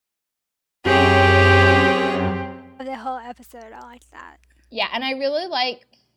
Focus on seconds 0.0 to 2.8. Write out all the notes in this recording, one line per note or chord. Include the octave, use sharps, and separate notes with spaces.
F#2 C4 G4 G#4 C#5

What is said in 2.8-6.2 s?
Of the whole episode, I like that. Yeah, and I really like